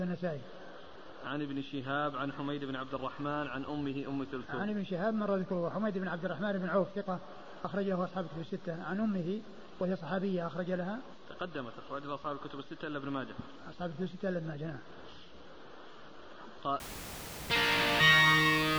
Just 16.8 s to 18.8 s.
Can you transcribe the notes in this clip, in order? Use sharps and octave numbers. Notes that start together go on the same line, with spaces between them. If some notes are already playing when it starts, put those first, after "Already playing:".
A#3 D4
D#3 C#6 A#6